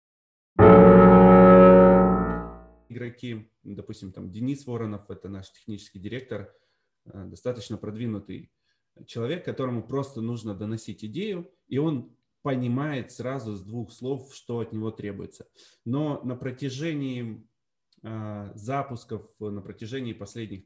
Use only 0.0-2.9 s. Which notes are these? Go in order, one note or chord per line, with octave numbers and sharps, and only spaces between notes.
A#1 F#2 F#3 A4